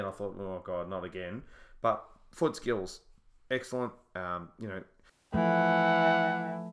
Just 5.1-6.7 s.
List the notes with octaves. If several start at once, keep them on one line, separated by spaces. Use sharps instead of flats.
E3 F3 A3 F#5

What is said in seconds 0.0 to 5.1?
and I thought, oh god, not again. But foot skills, excellent. Um, you know,